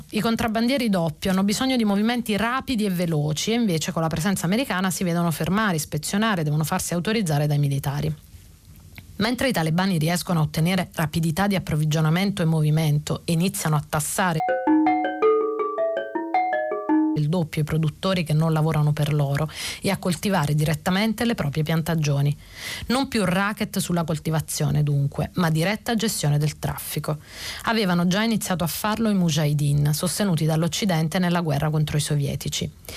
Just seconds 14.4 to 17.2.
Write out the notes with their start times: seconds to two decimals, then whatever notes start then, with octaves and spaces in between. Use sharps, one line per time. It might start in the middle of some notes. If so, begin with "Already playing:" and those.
Already playing: F#5
14.49 C5
14.67 D#4
14.86 F#5
15.04 C#5
15.22 A4
15.41 G#4
15.59 G#4
15.78 E5
15.97 C#5
16.15 E4
16.34 F#5
16.53 D#5
16.71 G#4
16.89 D#4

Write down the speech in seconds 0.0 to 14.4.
I contrabbandieri doppio hanno bisogno di movimenti rapidi e veloci e invece con la presenza americana si vedono fermare, ispezionare, devono farsi autorizzare dai militari. Mentre i talebani riescono a ottenere rapidità di approvvigionamento e movimento e iniziano a tassare